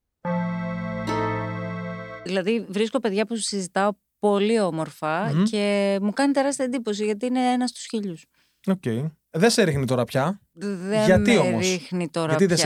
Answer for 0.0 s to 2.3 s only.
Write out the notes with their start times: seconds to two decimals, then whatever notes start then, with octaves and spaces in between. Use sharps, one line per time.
0.25 A1 A2 F3 C5 E5 C#6
1.07 D#4 A4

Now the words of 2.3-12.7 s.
Δηλαδή, βρίσκω παιδιά που συζητάω πολύ όμορφα Μμμ. και μου κάνει τεράστια εντύπωση γιατί είναι ένας στους χίλιους. Οκ. Δεν σε ρίχνει τώρα πια. Δεν Γιατί με όμως; ρίχνει τώρα Γιατί δεν πια.